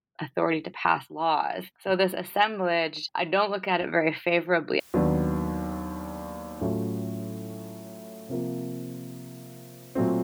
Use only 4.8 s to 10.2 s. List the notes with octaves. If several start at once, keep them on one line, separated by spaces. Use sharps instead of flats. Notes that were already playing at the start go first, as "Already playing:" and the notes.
D#2 D#3 F#3 B3 D4
A2 F#3 A3 C#4 F4
C3 F3 A#3
A#2 F#3 A3 C4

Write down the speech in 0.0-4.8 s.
authority to pass laws. So, this assemblage, I don't look at it very favorably.